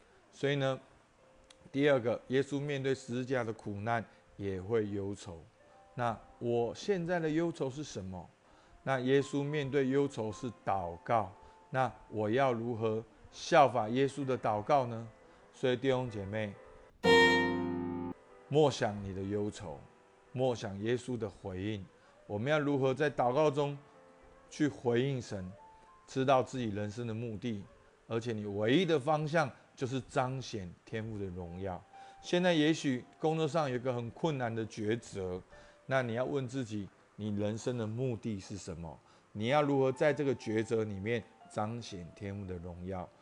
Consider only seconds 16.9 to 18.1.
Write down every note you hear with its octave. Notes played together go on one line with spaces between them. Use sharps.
G2 F3 C4 F4 A#4